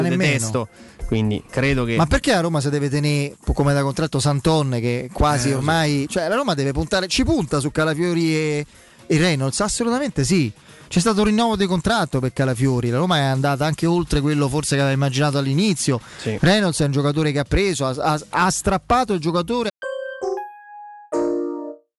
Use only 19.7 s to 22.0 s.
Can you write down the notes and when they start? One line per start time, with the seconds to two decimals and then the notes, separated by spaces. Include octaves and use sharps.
19.82 C5 C#5 G6
20.22 F#4 G4 C5
20.37 G#5
21.12 D4 F4 A#4 D5 D#5